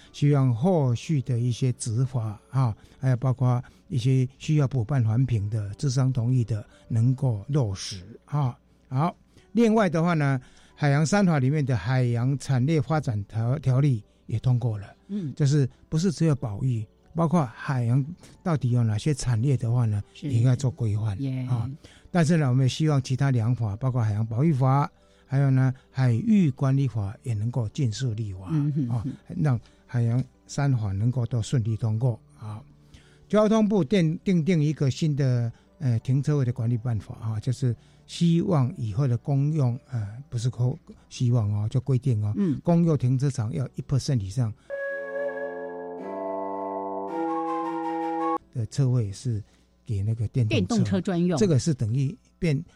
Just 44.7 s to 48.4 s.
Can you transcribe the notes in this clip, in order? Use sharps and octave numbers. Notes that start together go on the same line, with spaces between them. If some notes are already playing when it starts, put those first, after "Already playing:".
Already playing: C#5
F2
G2 E5
E3 A#5
C#6
C6
E3 A#5
A#5
A#5
C#6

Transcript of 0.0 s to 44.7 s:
希望后续的一些执法哈，还有包括一些需要补办环评的、智商同意的，能够落实哈。好，另外的话呢，海洋三法里面的海洋产业发展条条例也通过了。嗯，就是不是只有保育。包括海洋到底有哪些产业的话呢？应该做规范啊。但是呢，我们也希望其他两法，包括海洋保育法，还有呢海域管理法，也能够尽速立法啊，让海洋三法能够都顺利通过啊。交通部定定定一个新的呃停车位的管理办法啊，就是希望以后的公用呃不是可希望哦，就规定哦，公用停车场要一 percent 以上